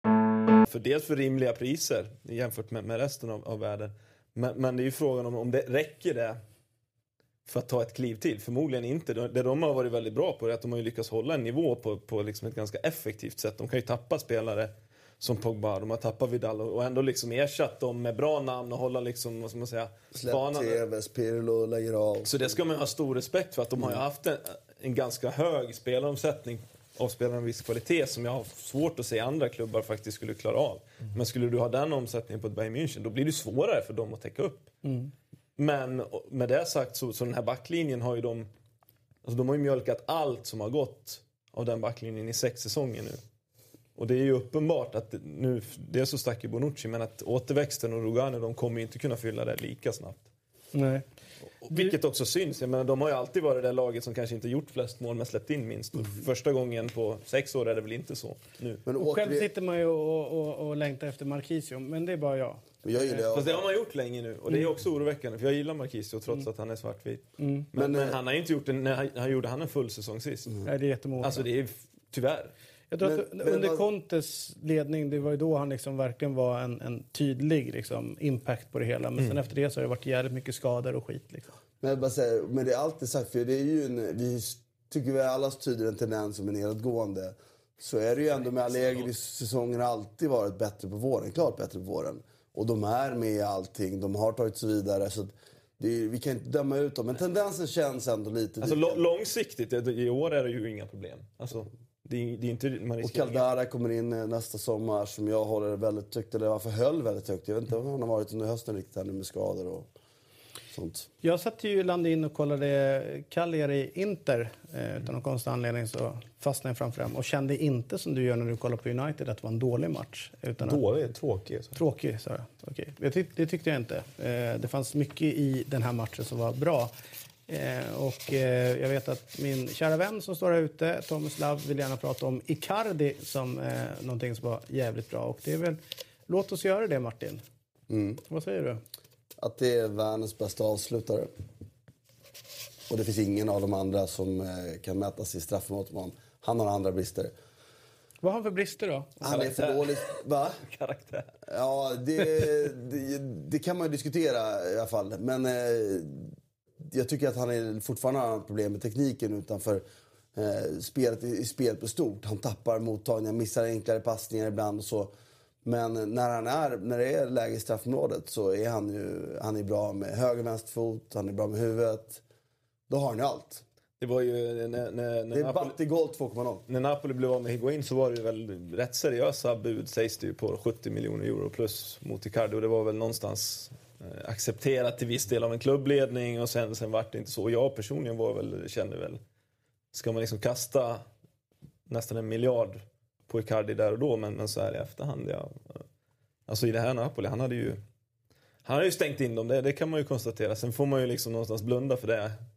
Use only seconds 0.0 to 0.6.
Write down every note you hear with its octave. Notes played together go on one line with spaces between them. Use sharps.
A2 A3
A2 A3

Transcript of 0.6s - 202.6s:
För dels för rimliga priser jämfört med, med resten av, av världen. Men, men det är ju frågan om, om det räcker det för att ta ett kliv till. Förmodligen inte. Det de har varit väldigt bra på är att de har lyckats hålla en nivå på, på liksom ett ganska effektivt sätt. De kan ju tappa spelare som Pogba, de har tappat Vidal och ändå liksom ersatt dem med bra namn och hålla liksom, vad ska man säga, Släpp banan- Tevez, Pirlo lägger av. så det ska man ha stor respekt för att de har ju haft en, en ganska hög spelaromsättning av spelare av viss kvalitet som jag har svårt att se andra klubbar faktiskt skulle klara av. Men skulle du ha den omsättningen på ett Bayern München då blir det svårare för dem att täcka upp. Men med det sagt så, så den här backlinjen har ju de... Alltså de har ju mjölkat allt som har gått av den backlinjen i sex säsonger nu. Och det är ju uppenbart att nu, det är så stack ju Bonucci men att återväxten och Rugani de kommer ju inte kunna fylla det lika snabbt. Nej. Vilket också syns. Jag menar, de har ju alltid varit det laget som kanske inte gjort flest mål men släppt in minst. Och första gången på sex år är det väl inte så nu. Men Och åker själv vi, sitter man ju och, och, och längtar efter Marquisio, men det är bara jag. jag gillar Fast det har man gjort länge nu och det är också oroväckande för jag gillar Marquisio trots att han är svartvit. Men, men, Men, eh, han har ju inte gjort en, när han, han gjorde han en full säsong sist. Nej, det är jättemånga. Alltså det är tyvärr. Jag tror Men- att men under Contes ledning, det var ju då han liksom verkligen var en, en tydlig liksom, impact på det hela. Men sen efter det så har det varit jävligt mycket skador och skit. Liksom. Men jag bara säger, men det är alltid sagt, för det är ju en, vi tycker vi alla tyder en tendens som är nedåtgående. Så är det ju ändå med Allegri, säsongen har alltid varit bättre på våren, klart bättre på våren. Och de är med i allting, de har tagit sig vidare. Så att det är, vi kan inte döma ut dem, men tendensen känns ändå lite... Alltså långsiktigt, i år är det ju inga problem. Alltså, det, är, det är inte, man och Caldara kommer in eh, nästa sommar som jag håller väldigt högt, eller varför höll väldigt högt. Jag vet inte om han har varit under hösten riktigt här nu med skador och sånt. Jag satt ju landet in och kollade Cagliari Inter. Eh, utan någon konstig anledning så fastnade jag framför dem. Och kände inte som du gör när du kollar på United att det var en dålig match. Utan att, Dålig, tråkig. Så. Tråkig, sa jag. Okej. Jag tyck, det tyckte jag inte. Eh, det fanns mycket i den här matchen som var bra. Eh, och eh, jag vet att min kära vän som står här ute, Thomas Love, vill gärna prata om Icardi som eh, någonting som var jävligt bra. Och det är väl, låt oss göra det Martin. Vad säger du? Att det är världens bästa avslutare. Och det finns ingen av de andra som eh, kan mäta sig i straffområdet med honom. Han har andra brister. Vad har han för brister då? Han är för dålig. Va? Karaktär. Ja, det, det, det kan man ju diskutera i alla fall. Men eh, jag tycker att han är fortfarande har problem med tekniken utanför eh, spelet, i, i spelet på stort. Han tappar mottagningar, missar enklare passningar ibland och så. Men när, han är, när det är läge i straffområdet så är han ju han är bra med höger och vänster fot, han är bra med huvudet. Då har han ju allt. Det var ju när, när, när, Napoli, Battigol 2.0. när Napoli blev av med Higuain så var det väl rätt seriösa bud sägs det ju på 70 miljoner euro plus mot Icardi och det var väl någonstans accepterat till viss del av en klubbledning och sen, sen vart det inte så. Jag personligen var väl, kände väl, ska man liksom kasta nästan en miljard på Icardi där och då men, men så här i efterhand, ja. Alltså i det här Napoli, han hade ju han hade ju stängt in dem, det, det kan man ju konstatera. Sen får man ju liksom någonstans blunda för det